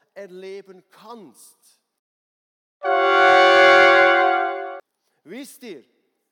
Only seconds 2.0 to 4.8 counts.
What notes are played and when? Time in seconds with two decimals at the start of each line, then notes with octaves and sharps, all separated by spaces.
2.84 F4 G4 C#5 F5 F#5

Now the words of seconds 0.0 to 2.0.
erleben kannst.